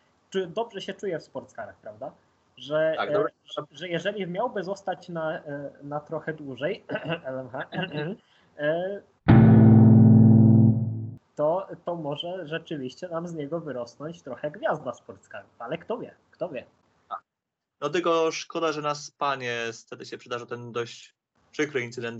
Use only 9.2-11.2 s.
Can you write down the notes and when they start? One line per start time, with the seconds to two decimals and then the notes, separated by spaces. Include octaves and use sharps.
9.28 A2 C3 E3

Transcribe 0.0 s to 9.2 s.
czy dobrze się czuje w sportskarach, prawda? Że, Tak, e, że, że jeżeli miałby zostać na, e, na trochę dłużej, LMH, e,